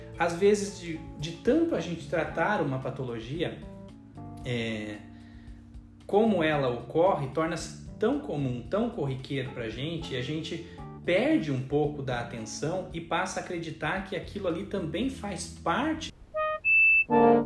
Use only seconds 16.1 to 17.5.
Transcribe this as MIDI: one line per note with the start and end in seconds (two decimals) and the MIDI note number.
16.34 16.56 75
16.64 17.00 100
17.10 17.39 44
17.10 17.39 50
17.10 17.39 58
17.10 17.31 81